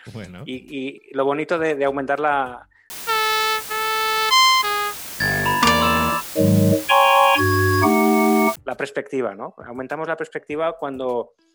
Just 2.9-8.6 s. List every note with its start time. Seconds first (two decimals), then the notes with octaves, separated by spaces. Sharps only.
3.08 A4
3.71 A4
4.31 C6
4.63 G#4
5.20 G1 G#6 A6
5.45 A#5 B5
5.63 E2 A#3 D5 D6 F7
5.80 C6 E6 E7
6.37 G#2 D#3 F#3 G#3
6.89 C#5 G5 G#5 A#5 C6 C#6
7.38 G2 F#4 G#6
7.83 A3 D#4 G4 F#5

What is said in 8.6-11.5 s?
perspectiva, ¿no? Aumentamos la perspectiva cuando